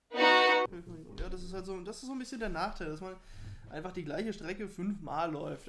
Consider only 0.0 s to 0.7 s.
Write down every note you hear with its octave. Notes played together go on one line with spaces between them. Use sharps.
B3 D#4 F#4 B4 F#5